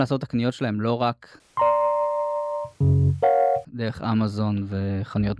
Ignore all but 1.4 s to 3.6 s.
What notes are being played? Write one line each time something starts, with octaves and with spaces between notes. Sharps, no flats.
D5 A#5 C6
F#2 C#3
A#4 C#5 F5 F#5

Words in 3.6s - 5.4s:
דרך אמזון וחנויות